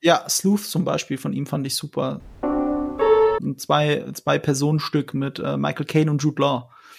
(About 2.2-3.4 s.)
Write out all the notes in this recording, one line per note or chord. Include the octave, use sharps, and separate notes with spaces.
C4 D4 F#4
A4 C#5 A#5